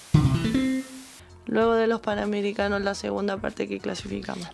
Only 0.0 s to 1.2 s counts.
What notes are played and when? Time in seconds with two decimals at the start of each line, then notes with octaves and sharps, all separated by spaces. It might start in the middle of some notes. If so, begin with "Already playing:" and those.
0.14 D3
0.24 C3
0.34 E3
0.44 A3
0.54 C4